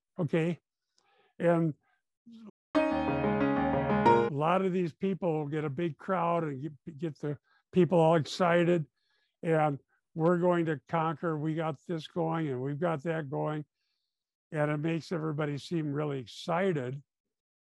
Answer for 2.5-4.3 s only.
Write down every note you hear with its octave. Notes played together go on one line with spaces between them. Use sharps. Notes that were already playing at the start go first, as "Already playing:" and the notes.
C#4 D#4 D#5
D#2
C#3
G#3
C#4
D#2
C#3
G#3
A#2 A#4 A#5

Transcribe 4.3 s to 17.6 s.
lot of these people get a big crowd and get, get the people all excited. And we're going to conquer. We got this going and we've got that going. And it makes everybody seem really excited,